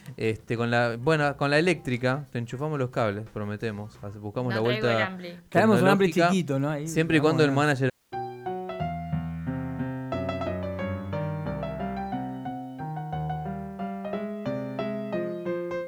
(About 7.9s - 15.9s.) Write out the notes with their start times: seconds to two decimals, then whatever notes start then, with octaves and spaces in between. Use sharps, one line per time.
8.12 B2 G5
8.46 F#3 F#5
8.69 E5
8.80 E2 F5
9.12 E2
9.47 C3
9.79 C3
10.12 F#2 E5
10.29 E5
10.41 E5
10.46 F#2 D#5
10.63 D5
10.79 G2 C#5
11.13 D#3 D5
11.45 C2 D5
11.63 E5
11.79 G3 F5
11.96 G5
12.12 C3 F#5
12.45 C3 F#5
12.79 D#3 G5
12.96 F#5
13.12 D#2 F#5
13.30 F#5
13.45 G3 F5
13.79 G3 F5
14.05 D#5
14.13 G#3 E5
14.46 C3 D5
14.79 G#3 E5
15.12 F3 D#5
15.45 F3 C5
15.71 C5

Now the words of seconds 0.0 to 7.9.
Este, con la, bueno, con la eléctrica, te enchufamos los cables, prometemos. Buscamos No la vuelta. Traemos un ampli chiquito, ¿no? Ahí, Siempre y cuando el manager